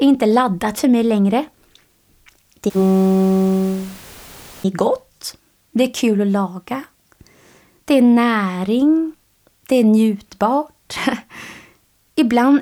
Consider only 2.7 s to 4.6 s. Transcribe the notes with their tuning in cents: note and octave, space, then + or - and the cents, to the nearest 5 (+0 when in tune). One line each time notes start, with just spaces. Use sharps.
F#3 +45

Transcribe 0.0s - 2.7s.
inte laddat för mig längre. Det